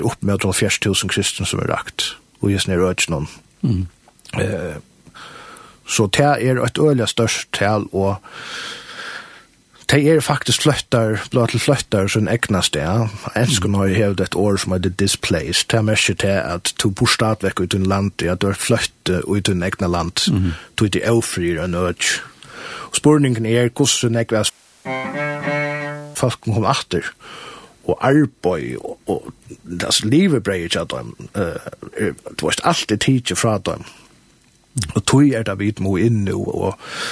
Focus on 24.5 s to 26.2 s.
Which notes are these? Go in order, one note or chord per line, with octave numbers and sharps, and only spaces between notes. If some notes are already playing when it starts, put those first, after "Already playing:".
C3
D3
D3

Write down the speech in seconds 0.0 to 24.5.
er opp med 40.000 kristne som er rakt, og just nere øyne noen. Mm. Eh, så det er et øyelig størst tal, og Det er faktisk fløttar, blå til fløttar som egnas det. Ensken har hevet et år som heter displaced. Det er mest til at du bor stadigvæk ut en land, ja, du er fløtt ut en egna land, mm. du er avfrir en ødj. Spurningen er hvordan egnas